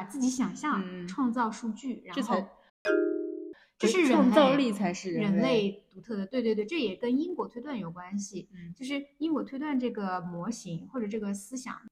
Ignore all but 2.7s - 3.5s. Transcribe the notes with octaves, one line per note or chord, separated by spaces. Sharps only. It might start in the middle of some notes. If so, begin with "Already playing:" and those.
D#4 F4 G4 G#4 D#5